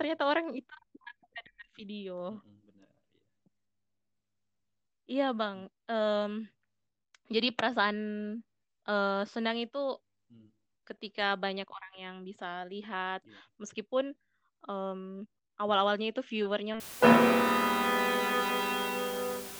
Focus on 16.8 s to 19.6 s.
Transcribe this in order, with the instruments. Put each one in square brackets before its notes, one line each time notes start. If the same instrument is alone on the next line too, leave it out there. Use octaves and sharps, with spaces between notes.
[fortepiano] G#1 A#2 B4 [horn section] G3 G#3 B3